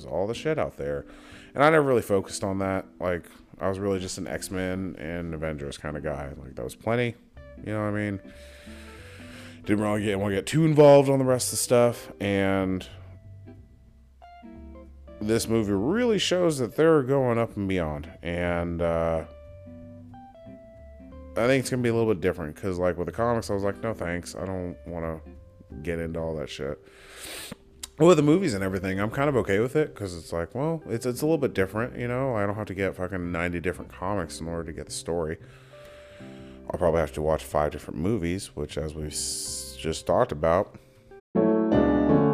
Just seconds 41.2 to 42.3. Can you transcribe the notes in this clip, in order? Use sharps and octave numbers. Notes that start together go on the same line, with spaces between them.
F#3 A3 E4 A4 C#5
C#2 B2 G#3 D4
D3 A3 C#4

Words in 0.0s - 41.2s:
all the shit out there. And I never really focused on that. Like I was really just an X Men and Avengers kind of guy. Like that was plenty. You know what I mean? Didn't really get want to get too involved on the rest of the stuff. And this movie really shows that they're going up and beyond. And uh, I think it's gonna be a little bit different because, like with the comics, I was like, no thanks, I don't want to get into all that shit. With the movies and everything, I'm kind of okay with it because it's like, well, it's it's a little bit different, you know. I don't have to get fucking 90 different comics in order to get the story. I'll probably have to watch five different movies, which, as we just talked about,